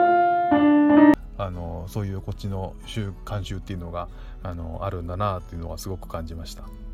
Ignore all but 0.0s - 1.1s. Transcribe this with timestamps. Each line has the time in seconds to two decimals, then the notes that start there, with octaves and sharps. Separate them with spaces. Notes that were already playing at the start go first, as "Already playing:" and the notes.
Already playing: F4
0.51 D4
0.89 D4
0.97 D#4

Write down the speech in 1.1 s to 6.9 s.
あのそういうこっちの習慣習っていうのがあのあるんだなっていうのはすごく感じました